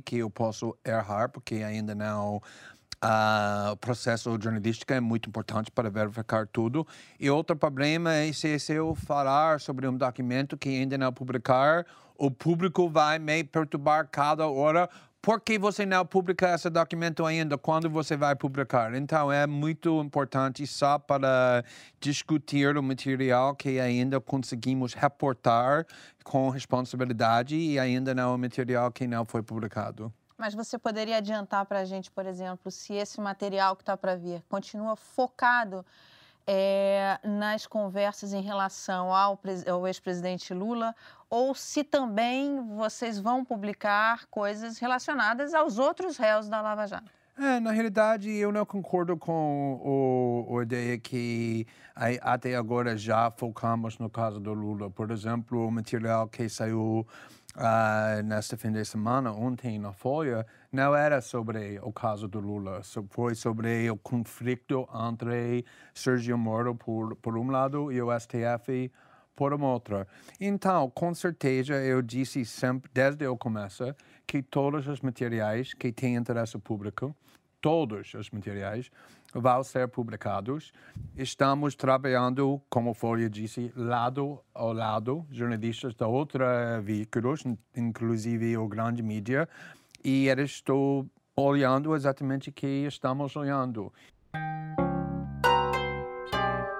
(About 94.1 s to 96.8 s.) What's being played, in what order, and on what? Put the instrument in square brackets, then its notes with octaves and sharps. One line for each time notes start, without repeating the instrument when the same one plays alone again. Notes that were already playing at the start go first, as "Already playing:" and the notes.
[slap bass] D#3 [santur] G5
[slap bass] C#2 [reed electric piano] F3 C#4
[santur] F#3 C4 [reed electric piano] B4 [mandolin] A#5 F#6
[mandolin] C5
[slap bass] B1 B2 [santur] G#3 C4 G4 [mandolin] D5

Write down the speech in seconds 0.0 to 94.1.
que eu posso errar, porque ainda não Uh, o processo jornalístico é muito importante para verificar tudo. E outro problema é se, se eu falar sobre um documento que ainda não publicar, o público vai me perturbar cada hora. Por que você não publica esse documento ainda? Quando você vai publicar? Então, é muito importante só para discutir o material que ainda conseguimos reportar com responsabilidade e ainda não o material que não foi publicado. Mas você poderia adiantar para a gente, por exemplo, se esse material que está para vir continua focado é, nas conversas em relação ao, ao ex-presidente Lula ou se também vocês vão publicar coisas relacionadas aos outros réus da Lava Jato? É, na realidade, eu não concordo com o, a ideia que até agora já focamos no caso do Lula. Por exemplo, o material que saiu uh, nesta fim de semana, ontem na Folha, não era sobre o caso do Lula, foi sobre o conflito entre Sergio Moro por, por um lado e o STF por outro. Então, com certeza, eu disse sempre, desde o começo, que todos os materiais que têm interesse público, todos os materiais, vão ser publicados. Estamos trabalhando, como Folha disse, lado ao lado, jornalistas de outros veículos, inclusive o grande mídia, e eu estou olhando exatamente o que estamos olhando.